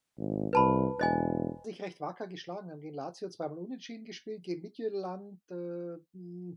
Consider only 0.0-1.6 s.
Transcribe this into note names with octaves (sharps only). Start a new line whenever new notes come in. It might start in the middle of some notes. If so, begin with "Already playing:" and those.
G#1
C2 B4 A5 B5
E1 C5 D#5 G#5